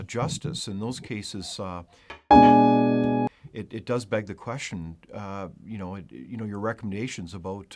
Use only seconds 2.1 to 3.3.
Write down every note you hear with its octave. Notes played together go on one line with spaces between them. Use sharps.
B2 G#3 D4 G#5